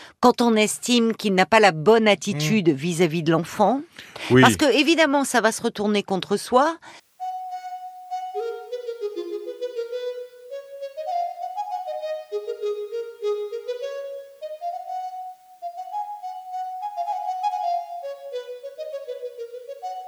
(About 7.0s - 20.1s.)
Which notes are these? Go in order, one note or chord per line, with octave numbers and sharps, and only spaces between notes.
F#5
F#5
F#5
G#4
A#4
B4
A#4
G#4
F4
G#4
B4
B4
A#4
B4
C#5
C#5
D#5
F#5
F5
F#5
G#5
F#5
D#5
D#5
G#4
A#4
G#4
A#4
G#4
A#4
B4
C#5
D#5
F5
F#5
F#5
F5
F#5
G#5
F#5
F#5
G#5
F5
G#5
F#5
F#5
G#5
F#5
F5
C#5
B4
C#5
D#5
C#5
B4
B4
A#4
B4
C#5
F#5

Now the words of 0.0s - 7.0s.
quand on estime qu'il n'a pas la bonne attitude mmh. vis-à-vis de l'enfant. Parce que évidemment ça va se retourner contre soi.